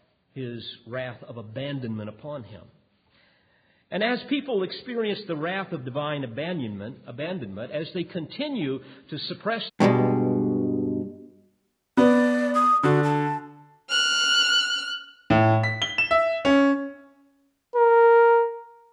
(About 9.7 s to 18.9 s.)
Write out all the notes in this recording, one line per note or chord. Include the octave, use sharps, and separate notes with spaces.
G2 B2 G3 G#3
B3 D5
D#6
D3 F#4
A5
F6 F#6
A2
B6
G7
E7
E5
C#4
A#4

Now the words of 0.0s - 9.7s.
his wrath of abandonment upon him. And as people experience the wrath of divine abandonment, abandonment, as they continue to suppress